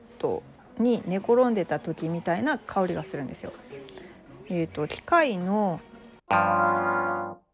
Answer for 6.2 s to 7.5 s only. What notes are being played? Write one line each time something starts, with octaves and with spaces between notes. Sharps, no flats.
G2 F3 B3 C#4 F4